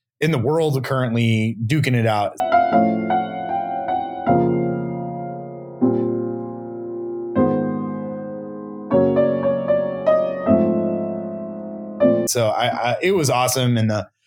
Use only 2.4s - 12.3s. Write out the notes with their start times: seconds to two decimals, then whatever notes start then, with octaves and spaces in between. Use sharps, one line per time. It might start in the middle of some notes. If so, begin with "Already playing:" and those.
Already playing: E5 F#5
2.52 F5
2.71 A2 F3 A3 C#4 F5
3.10 F#5
3.49 G5
3.88 F#5
4.26 F2 C#3 F3 A#3 F5
5.81 A#2 G3 C4
7.36 G#2 D#3 G#3 B3 C5
8.90 F#2 C#3 F#3 A#3 C#4 C#5
9.16 D5
9.43 C#5
9.68 D5
10.07 D#5
10.46 G#2 F3 A3 C4 E5
12.00 A#2 F3 A3 C4 D5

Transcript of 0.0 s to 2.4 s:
in the world currently duking it out.